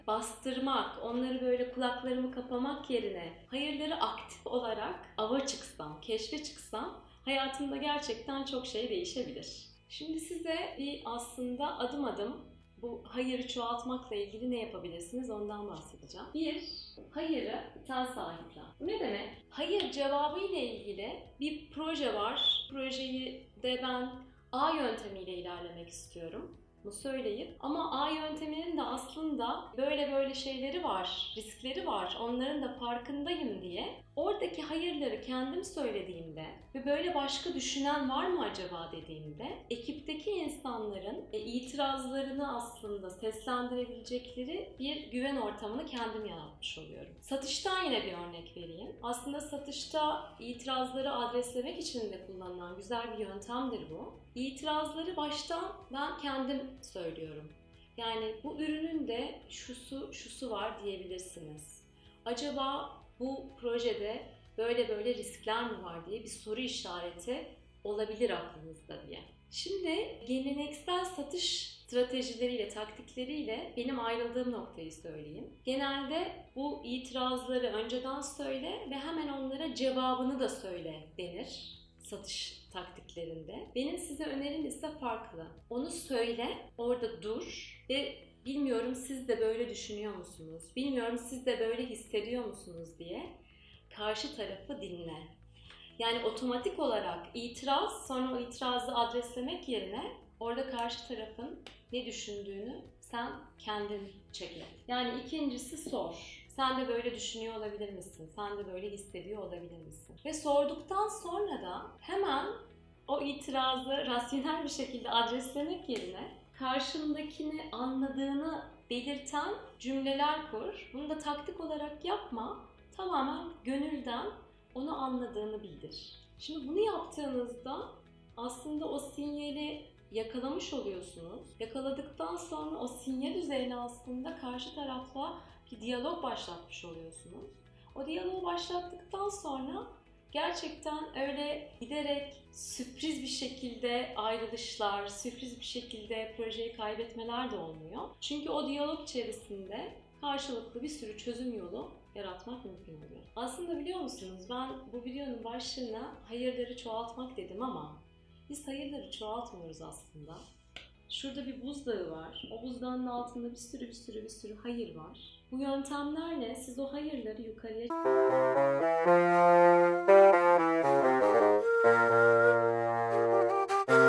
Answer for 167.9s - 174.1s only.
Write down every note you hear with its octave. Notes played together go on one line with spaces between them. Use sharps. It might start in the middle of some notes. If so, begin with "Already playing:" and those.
Already playing: E4
C3
C3
C#3
E3
F3
F4
G3
F3
E3
C#3 F4
C3
G#2 G4
A#2
G#2
A#4
A#2
A#2
G#4
G4
F4
G4
G4
C3 A#4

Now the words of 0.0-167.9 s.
bastırmak, onları böyle kulaklarımı kapamak yerine hayırları aktif olarak ava çıksam, keşfe çıksam hayatımda gerçekten çok şey değişebilir. Şimdi size bir aslında adım adım bu hayırı çoğaltmakla ilgili ne yapabilirsiniz ondan bahsedeceğim. Bir, hayırı sen sahiplen. Bu ne demek? Hayır cevabı ile ilgili bir proje var. Projeyi de ben A yöntemiyle ilerlemek istiyorum. Bu söyleyip ama A yönteminin de aslında böyle böyle şeyleri var, riskleri var, onların da farkındayım diye oradaki hayırları kendim söylediğimde ve böyle başka düşünen var mı acaba dediğimde ekipteki insanların e, itirazlarını aslında seslendirebilecekleri bir güven ortamını kendim yaratmış oluyorum. Satıştan yine bir örnek vereyim. Aslında satışta itirazları adreslemek için de kullanılan güzel bir yöntemdir bu. İtirazları baştan ben kendim söylüyorum. Yani bu ürünün de şusu şusu var diyebilirsiniz. Acaba bu projede böyle böyle riskler mi var diye bir soru işareti olabilir aklınızda diye. Şimdi geleneksel satış stratejileriyle, taktikleriyle benim ayrıldığım noktayı söyleyeyim. Genelde bu itirazları önceden söyle ve hemen onlara cevabını da söyle denir satış taktiklerinde. Benim size önerim ise farklı. Onu söyle, orada dur ve bilmiyorum siz de böyle düşünüyor musunuz? Bilmiyorum siz de böyle hissediyor musunuz diye karşı tarafı dinle. Yani otomatik olarak itiraz, sonra o itirazı adreslemek yerine orada karşı tarafın ne düşündüğünü sen kendin çekle. Yani ikincisi sor. Sen de böyle düşünüyor olabilir misin? Sen de böyle hissediyor olabilir misin? Ve sorduktan sonra da hemen o itirazı rasyonel bir şekilde adreslemek yerine karşındakini anladığını belirten cümleler kur. Bunu da taktik olarak yapma. Tamamen gönülden onu anladığını bildir. Şimdi bunu yaptığınızda aslında o sinyali yakalamış oluyorsunuz. Yakaladıktan sonra o sinyal üzerine aslında karşı tarafla bir diyalog başlatmış oluyorsunuz. O diyalogu başlattıktan sonra gerçekten öyle giderek sürpriz bir şekilde ayrılışlar, sürpriz bir şekilde projeyi kaybetmeler de olmuyor. Çünkü o diyalog içerisinde karşılıklı bir sürü çözüm yolu yaratmak mümkün oluyor. Aslında biliyor musunuz ben bu videonun başlığına hayırları çoğaltmak dedim ama biz hayırları çoğaltmıyoruz aslında. Şurada bir buzdağı var. O buzdağının altında bir sürü bir sürü bir sürü hayır var. Bu yöntemlerle siz o hayırları yukarıya